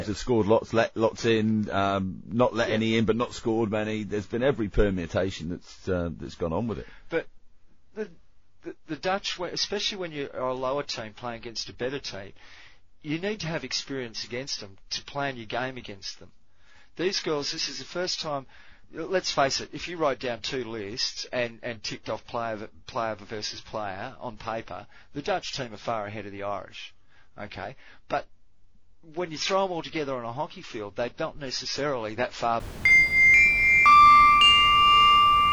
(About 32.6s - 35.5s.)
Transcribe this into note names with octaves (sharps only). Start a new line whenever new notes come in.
C7
D7
D6
F7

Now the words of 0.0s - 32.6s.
have scored lots, let lots in, um, not let Yeah. any in, but not scored many. There's been every permutation that's uh, that's gone on with it. But the, the the Dutch, especially when you're a lower team playing against a better team, you need to have experience against them to plan your game against them. These girls, this is the first time. Let's face it. If you write down two lists and, and ticked off player player versus player on paper, the Dutch team are far ahead of the Irish. Okay, but when you throw them all together on a hockey field, they're not necessarily that far